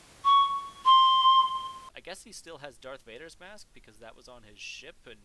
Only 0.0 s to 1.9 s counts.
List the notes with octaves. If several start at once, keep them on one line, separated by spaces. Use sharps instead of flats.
C#6
C6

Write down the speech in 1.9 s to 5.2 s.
I guess he still has Darth Vader's mask because that was on his ship and